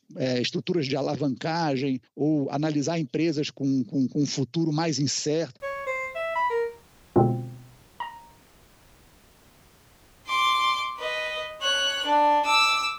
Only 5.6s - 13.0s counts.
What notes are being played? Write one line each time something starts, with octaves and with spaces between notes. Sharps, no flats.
C#5
C5
E5
B5
A#4
B2 D3 G#3 C4 F4
A#5
C6 D6
B4 D#5
C#5 F#6
D4
D6 E6